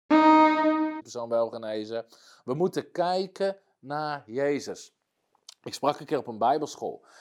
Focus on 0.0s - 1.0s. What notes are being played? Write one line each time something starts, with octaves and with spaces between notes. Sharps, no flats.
D#4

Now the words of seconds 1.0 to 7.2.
persoon wel genezen? We moeten kijken naar Jezus. Ik sprak een keer op een bijbelschool